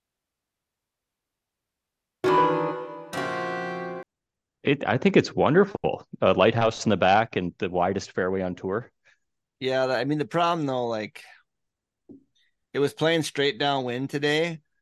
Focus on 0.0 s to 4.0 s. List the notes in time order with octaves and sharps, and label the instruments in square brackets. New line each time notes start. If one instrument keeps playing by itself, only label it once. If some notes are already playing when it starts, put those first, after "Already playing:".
[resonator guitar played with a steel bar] D#3 E3 D4 [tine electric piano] F#4
[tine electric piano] B4
[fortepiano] A#1 C#3 [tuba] F3 [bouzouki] C4 F#4 [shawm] G4